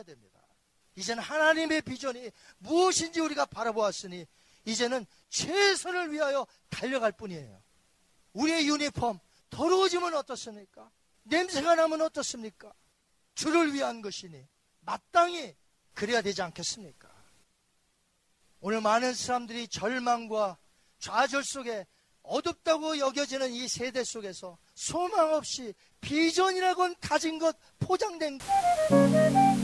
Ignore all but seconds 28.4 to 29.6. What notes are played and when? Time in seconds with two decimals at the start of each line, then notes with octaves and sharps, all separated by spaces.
28.48 G5
28.62 F5
28.76 D#5
28.90 C#3 G3 A#3 C#4 C#5
29.12 D#5
29.34 G5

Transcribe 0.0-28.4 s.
됩니다. 이제는 하나님의 비전이 무엇인지 우리가 바라보았으니, 이제는 최선을 위하여 달려갈 뿐이에요. 우리의 유니폼, 더러워지면 어떻습니까? 냄새가 나면 어떻습니까? 주를 위한 것이니 마땅히 그래야 되지 않겠습니까? 오늘 많은 사람들이 절망과 좌절 속에 어둡다고 여겨지는 이 세대 속에서 소망 없이 비전이라곤 가진 것, 포장된